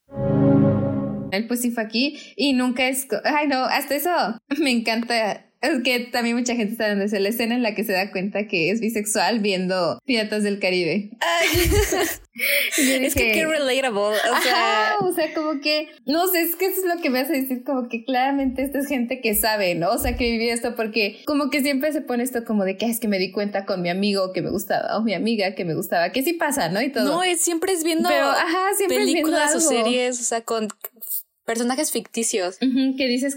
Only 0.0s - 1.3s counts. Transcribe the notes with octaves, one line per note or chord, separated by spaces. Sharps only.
G#1 C3 D#3 G#3 C#4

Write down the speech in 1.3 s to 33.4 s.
él pues sí fue aquí y nunca es, ay no, hasta eso me encanta es que también mucha gente está dando la escena en la que se da cuenta que es bisexual viendo Piratas del Caribe. es que qué relatable. O sea, o sea, como que, no sé, es que eso es lo que me hace decir, como que claramente esta es gente que sabe, ¿no? O sea, que vivió esto porque como que siempre se pone esto como de que es que me di cuenta con mi amigo que me gustaba o mi amiga que me gustaba, que sí pasa, ¿no? Y todo. No, es, siempre es viendo Pero, ajá, siempre películas o series, o sea, con personajes ficticios. que dices